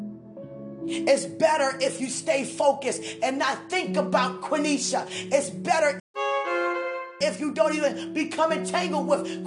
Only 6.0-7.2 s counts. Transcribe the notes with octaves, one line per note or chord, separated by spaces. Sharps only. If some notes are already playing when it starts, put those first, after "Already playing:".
G#4 C#5
F4 C5
C5